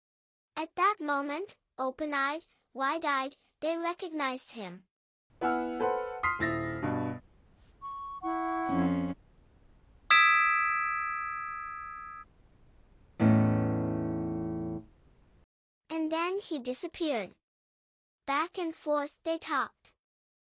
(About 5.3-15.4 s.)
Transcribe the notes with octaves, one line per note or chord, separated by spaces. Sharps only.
B3 E4 F#5 G#5 E6 F6
A4 B4 C5 F#5
C6 D#6 F6 B6 C7
D#1 E4 A6 A#6
G2 B2
C#6
E4 F#5 C#6
F2 C#4
D#6 E6 G#6 B6 D7 E7
E2 A2 B3 C#4 D#4